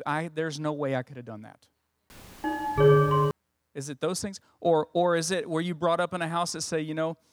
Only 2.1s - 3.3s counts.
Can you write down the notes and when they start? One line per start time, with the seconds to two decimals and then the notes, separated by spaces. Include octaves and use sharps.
2.44 D#4
2.78 D3 G#4 C#5
3.11 C6